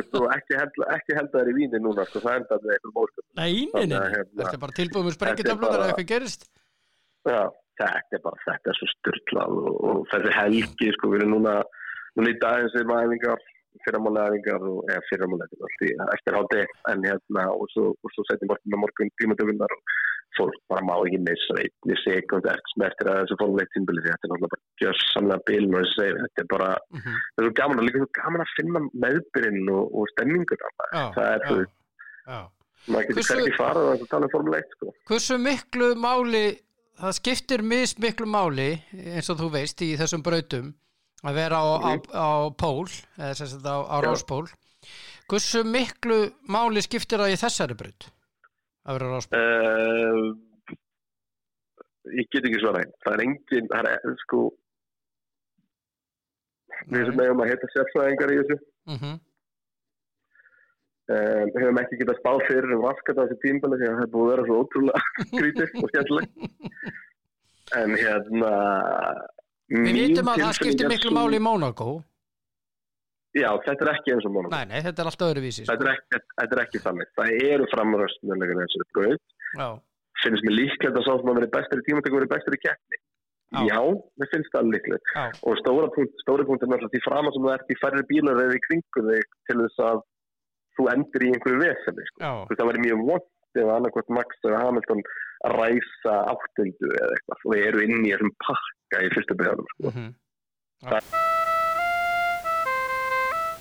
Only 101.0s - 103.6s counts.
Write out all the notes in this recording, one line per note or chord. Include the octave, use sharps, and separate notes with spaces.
E5
E5
E5
F5
E5
C5
C5
C5
E5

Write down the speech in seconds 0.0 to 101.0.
veist, þú ekki held, að það er í víni núna sko, það enda með einhverjum ósköpum. Nei, að, hérna, þetta er bara tilbúið með sprengir töflunar ef eitthvað gerist Já, þetta er bara, þetta er svo styrlað og, og þessi helgi, sko, við erum núna, núna í daginn sem æfingar, fyrramálega æfingar og eða fyrramálega þetta er allt í eftir hátti, en hérna, og svo, og svo setjum á morgun tímatöfunar og fólk bara má ekki missa einni sekund eftir, að þessu fórleitt tímbili, þetta er náttúrulega bara gjössamlega biln og þetta er bara, Mhm. þetta er gaman og líka gaman að finna meðbyrinn og, og stemmingur Já, það er, þú veist, já. maður getur Hversu- hverki farið og það tala um formuleitt, sko. Hversu miklu máli það skiptir mis miklu máli eins og þú veist í þessum brautum að vera á, á, á pól eða sagt á, á ráspól hversu miklu máli skiptir það í þessari braut að vera á ráspól Uh, ég get ekki svara það er engin, það er sko við sem meðum að heita sérfræðingar í þessu. Mm um, hefum ekki getað spáð fyrir um raskat á þessu tímbali því að það er búið að vera svo ótrúlega skrítið og skemmtileg en hérna Við vitum að það skiptir miklu máli í Mónaco já, þetta er ekki eins og mánum Nei, nei, þetta er alltaf öðruvísi sko. þetta, er ekki, þetta er ekki þannig. Það eru framröstnulegur eins og þetta Já, finnst mér líklegt að sá sem að vera bestur í tímatöku vera bestur í keppni. Já. mér finnst það líklegt. Og stóri punkt er náttúrulega því fram að sem það ert í færri bílar eða í kringu þig til þess að þú endur í einhverju veseni sko. veist, það væri mjög vond ef annarkvæmt Max eða Hamilton ræsa áttundu eða eitthvað. Og eru inn í þessum pakka í fyrstu byrjanum sko. mhm. það